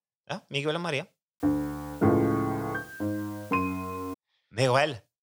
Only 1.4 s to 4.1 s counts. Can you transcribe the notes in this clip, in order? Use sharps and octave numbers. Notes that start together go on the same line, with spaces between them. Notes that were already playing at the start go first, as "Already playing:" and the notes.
D2
C#2 A2 C#3 F3 G#3
G6
G#2
F#2 C6 D#7